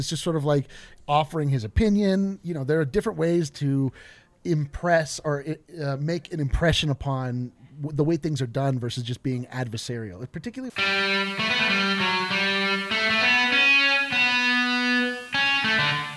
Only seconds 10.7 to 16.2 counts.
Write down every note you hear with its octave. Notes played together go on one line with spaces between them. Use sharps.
G3
A3
B3
A3
G3
F#3
G3
A3
A3
B3
C#4
B3
C#4
A3
D3